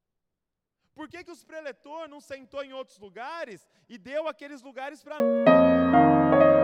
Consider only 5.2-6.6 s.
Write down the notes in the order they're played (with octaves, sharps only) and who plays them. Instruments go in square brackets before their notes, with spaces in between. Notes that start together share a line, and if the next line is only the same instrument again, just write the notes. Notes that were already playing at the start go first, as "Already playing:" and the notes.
Already playing: [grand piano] A#3 C#5
F2 D#5
D#3 F5
C#5
D#5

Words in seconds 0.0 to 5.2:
Por que, que os preletor não sentou em outros lugares e deu aqueles lugares para